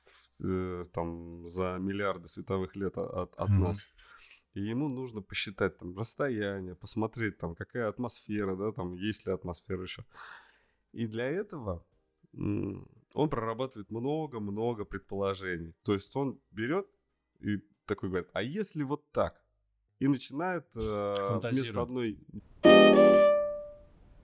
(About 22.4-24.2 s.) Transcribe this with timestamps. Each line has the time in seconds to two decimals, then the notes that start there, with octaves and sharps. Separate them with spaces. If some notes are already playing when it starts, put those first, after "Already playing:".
22.65 F3 G#3 B3 D4 G4 D#5
22.96 D5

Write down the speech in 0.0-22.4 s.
э, там за миллиарды световых лет от, от mm-hmm. нас. И ему нужно посчитать там расстояние, посмотреть там какая атмосфера, да, там есть ли атмосфера еще. И для этого он прорабатывает много-много предположений. То есть он берет и такой говорит, а если вот так? И начинает э, вместо одной,